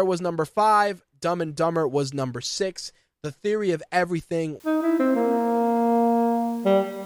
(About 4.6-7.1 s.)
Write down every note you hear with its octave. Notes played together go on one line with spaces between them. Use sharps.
D#4
E4
C4
A#3
G3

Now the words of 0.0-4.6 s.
was number five. Dumb and Dumber was number six. The Theory of Everything